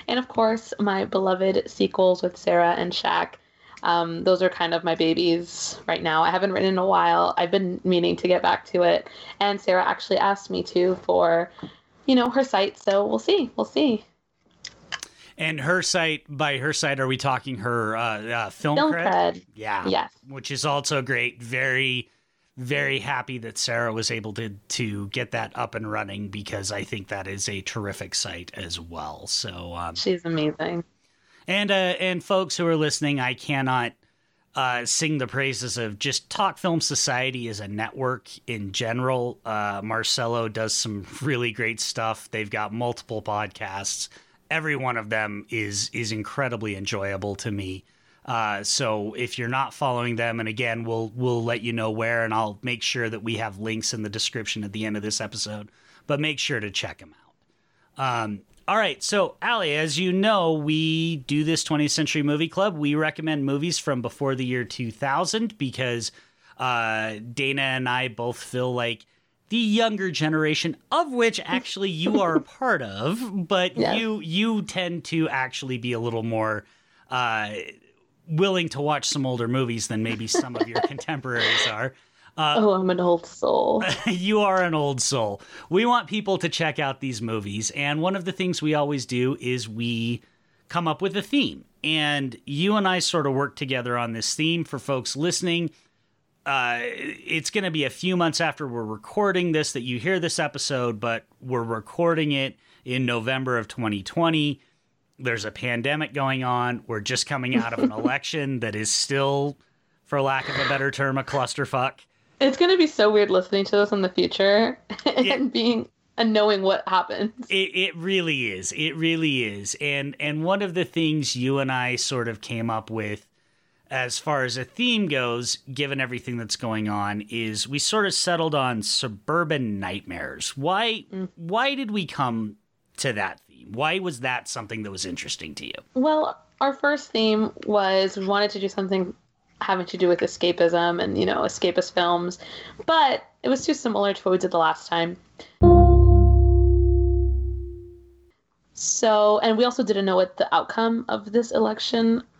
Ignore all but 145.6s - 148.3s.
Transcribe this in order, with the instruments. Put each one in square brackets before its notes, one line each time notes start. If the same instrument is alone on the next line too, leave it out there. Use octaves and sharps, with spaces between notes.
[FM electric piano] C2 G2 F4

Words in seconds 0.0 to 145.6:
And of course, my beloved Seequels with Sarah and Shaq. Um, those are kind of my babies right now. I haven't written in a while. I've been meaning to get back to it. And Sarah actually asked me to for, you know, her site. So we'll see. We'll see. And her site, by her site, are we talking her uh, uh, film, Film cred? cred. Yeah. Yes. Which is also great. Very, very happy that Sarah was able to to get that up and running because I think that is a terrific site as well. So, um, She's amazing. and uh, and folks who are listening, I cannot uh, sing the praises of just Talk Film Society as a network in general. Uh, Marcelo does some really great stuff. They've got multiple podcasts. Every one of them is is incredibly enjoyable to me. Uh, so if you're not following them, and again, we'll we'll let you know where, and I'll make sure that we have links in the description at the end of this episode. But make sure to check them out. Um, all right, so Ali, as you know, we do this 20th Century Movie Club. We recommend movies from before the year 2000 because uh, Dana and I both feel like the younger generation, of which actually you are a part of, but Yes. you you tend to actually be a little more uh, willing to watch some older movies than maybe some of your contemporaries are. oh, I'm an old soul. you are an old soul. We want people to check out these movies, and one of the things we always do is we come up with a theme. And you and I sort of work together on this theme for folks listening. Uh, it's going to be a few months after we're recording this that you hear this episode, but we're recording it in November of 2020. There's a pandemic going on. We're just coming out of an election that is still, for lack of a better term, a clusterfuck. It's gonna be so weird listening to this in the future and Yeah. being and knowing what happens. It, it really is. It really is. And and one of the things you and I sort of came up with as far as a theme goes, given everything that's going on, is we sort of settled on suburban nightmares. Why why did we come to that theme? Why was that something that was interesting to you? Well, our first theme was we wanted to do something having to do with escapism and you know escapist films, but it was too similar to what we did the last time.